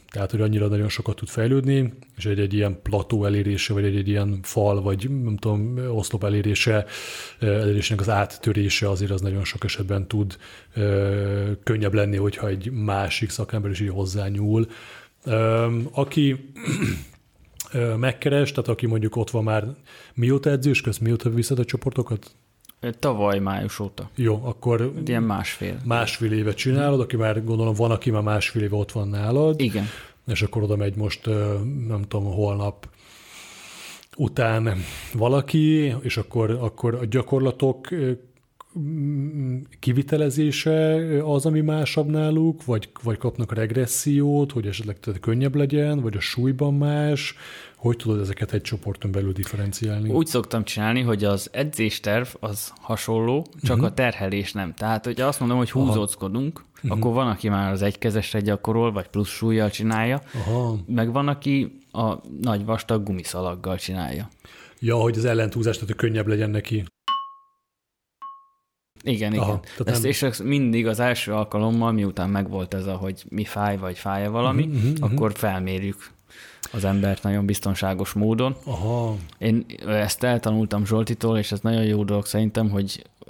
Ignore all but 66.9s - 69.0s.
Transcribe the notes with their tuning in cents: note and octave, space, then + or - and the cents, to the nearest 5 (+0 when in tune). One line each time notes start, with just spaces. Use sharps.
C#6 -30
C#6 -30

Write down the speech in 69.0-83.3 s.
Igen, Aha, igen. Ezt, nem... És ez mindig az első alkalommal, miután megvolt ez a, hogy mi fáj, vagy fáj valami, uh-huh, uh-huh, akkor felmérjük az embert nagyon biztonságos módon. Aha. Én ezt eltanultam Zsoltitól, és ez nagyon jó dolog szerintem, hogy